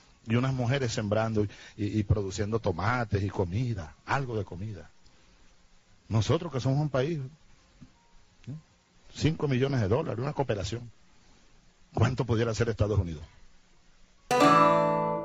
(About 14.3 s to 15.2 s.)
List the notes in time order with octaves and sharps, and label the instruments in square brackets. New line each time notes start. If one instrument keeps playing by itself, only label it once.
[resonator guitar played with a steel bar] B3
A2 E3 D4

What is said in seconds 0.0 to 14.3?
y unas mujeres sembrando y, y, produciendo tomates y comida, algo de comida. Nosotros que somos un país, 5 millones de dólares, una cooperación. ¿Cuánto pudiera hacer Estados Unidos?